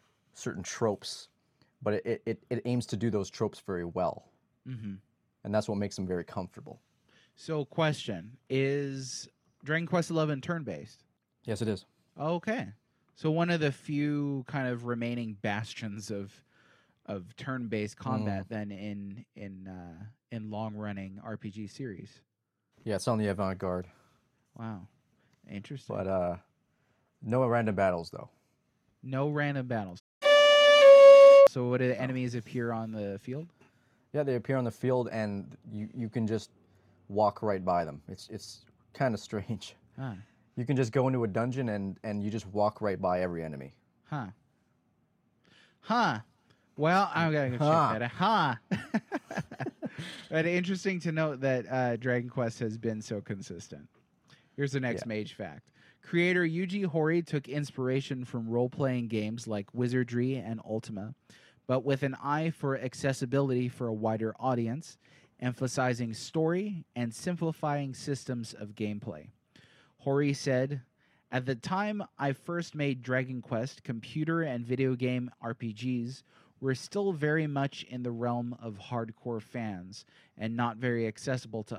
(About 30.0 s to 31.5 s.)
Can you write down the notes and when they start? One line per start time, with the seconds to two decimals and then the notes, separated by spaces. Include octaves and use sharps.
30.25 D5
30.81 C#5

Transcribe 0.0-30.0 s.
certain tropes but it, it, it aims to do those tropes very well mm-hmm. and that's what makes them very comfortable So, question is Dragon Quest Eleven turn based? yes it is Okay, so one of the few kind of remaining bastions of of turn based combat then in in uh, in long running RPG series. Yeah it's on the avant-garde Wow, interesting. but uh no random battles though no random battles.